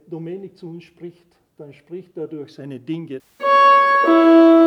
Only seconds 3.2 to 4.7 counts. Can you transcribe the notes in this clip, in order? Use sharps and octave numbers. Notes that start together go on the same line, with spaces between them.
C#5
E4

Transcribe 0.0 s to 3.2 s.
Domenik zu uns spricht, dann spricht er durch seine Dinge,